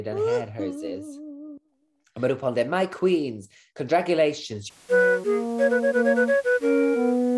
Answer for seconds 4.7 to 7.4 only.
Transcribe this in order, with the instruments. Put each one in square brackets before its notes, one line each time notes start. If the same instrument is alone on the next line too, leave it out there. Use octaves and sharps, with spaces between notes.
[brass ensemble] F#3 [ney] B4
[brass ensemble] A#3 [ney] G#4
[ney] C#5
B4
C#5
[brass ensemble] A#3 [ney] B4
[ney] C#5
B4
C#5
B4
[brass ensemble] C#4 [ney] A#4
[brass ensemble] B3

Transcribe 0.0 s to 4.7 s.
done had hers is. Mae Paul my queens, congratulations,